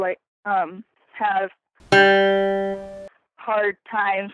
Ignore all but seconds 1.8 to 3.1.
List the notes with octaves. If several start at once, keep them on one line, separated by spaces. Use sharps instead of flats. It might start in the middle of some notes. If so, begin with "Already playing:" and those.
G3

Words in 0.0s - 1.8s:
like um have